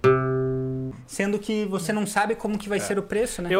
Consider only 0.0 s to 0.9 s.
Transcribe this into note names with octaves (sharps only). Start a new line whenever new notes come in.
C3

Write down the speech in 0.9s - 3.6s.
sendo que você não sabe como que vai ser o preço, né? É. Eu